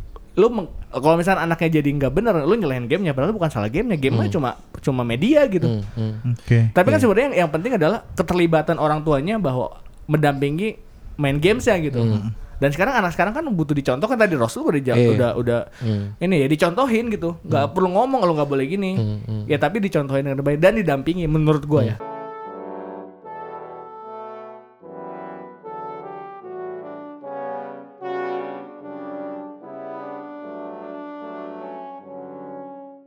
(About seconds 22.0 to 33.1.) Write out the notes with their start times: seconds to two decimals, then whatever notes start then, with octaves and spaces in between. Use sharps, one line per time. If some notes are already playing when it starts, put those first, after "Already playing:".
Already playing: C#3 E3 A3 A4
22.43 G2 F#3 A3
23.22 E2 B2 G3 A4
23.62 A4
24.02 B2 A3
24.82 F#2 E3 G3 B3 B4
25.62 E2 D3 F#3 A4
26.02 G4
26.42 A2 E3 G3 F#4
26.81 D4
27.21 C#3 G3 B3 C#4
28.01 C#3 G3 B3 F#4
28.41 D4
28.81 F#2 C#3 G3 D4
29.61 C#3 G3 B3 E4
30.01 D4
30.41 G2 F#3 A3
30.81 D4
31.21 G2 F#3 A3
31.61 C#4
32.00 G2 D3 F#3 C#4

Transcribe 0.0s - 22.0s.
lo kalau misalnya anaknya jadi nggak bener lo nyalahin gamenya. Padahal bukan salah gamenya. Gamenya cuma cuma media gitu. Hmm, hmm. Oke. tapi kan sebenarnya yang, yang penting adalah keterlibatan orang tuanya bahwa mendampingi main games ya gitu. Dan sekarang anak sekarang kan butuh dicontoh kan tadi Rasul udah Iya. udah udah Hmm. ini ya dicontohin gitu. nggak perlu ngomong kalau nggak boleh gini. Hmm, hmm. Ya tapi dicontohin dengan baik dan didampingi menurut gua ya.